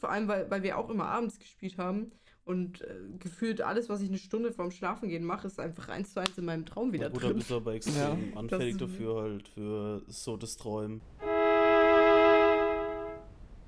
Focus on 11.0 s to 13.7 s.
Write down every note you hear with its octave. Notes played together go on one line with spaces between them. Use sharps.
E4 G#4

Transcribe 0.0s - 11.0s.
Vor allem, weil, weil wir auch immer abends gespielt haben. Und äh, gefühlt alles, was ich eine Stunde vorm Schlafengehen mache, ist einfach eins zu eins in meinem Traum wieder Gut, drin. Oder bist du aber extrem ja, anfällig dafür halt, für so das Träumen.